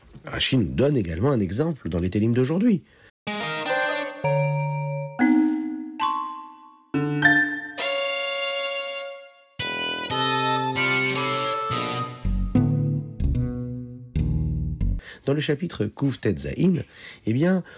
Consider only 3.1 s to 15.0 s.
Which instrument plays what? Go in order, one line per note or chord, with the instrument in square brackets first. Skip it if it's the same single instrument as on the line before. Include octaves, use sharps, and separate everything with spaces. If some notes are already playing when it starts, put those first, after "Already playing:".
[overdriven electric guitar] G#3
[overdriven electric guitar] A#4 D#5 [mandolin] F5
[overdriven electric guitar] D4 [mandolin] C5 G5
[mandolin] C#5 D#5
[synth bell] D3 C#5 A#5 D7
[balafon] B3 C4 D#4
A5 C6 C#6
[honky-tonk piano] D3
[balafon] D4 F5 [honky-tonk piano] G6 A6
[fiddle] C#5 F5
[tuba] E1 [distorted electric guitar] B4
[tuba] C3 [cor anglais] A4 [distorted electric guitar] D#5 [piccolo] A5
[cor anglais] F4 [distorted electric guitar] G4 D5 [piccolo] C#7
[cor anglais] A4 [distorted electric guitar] C#5 B5 [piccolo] D6
[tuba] A#1 [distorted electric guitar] B2 [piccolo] D#6
[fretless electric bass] F#1
A2 D3 B3
D#1 C#2
B2
A#1 D#2
F#1